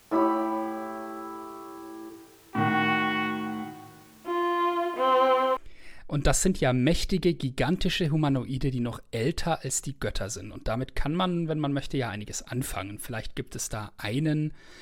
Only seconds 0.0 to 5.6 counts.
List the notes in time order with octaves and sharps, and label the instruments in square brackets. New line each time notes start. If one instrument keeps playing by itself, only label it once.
[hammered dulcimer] A2 E4 G4 B5
[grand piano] A2 D#3 [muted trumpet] F#4
[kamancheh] F4
C4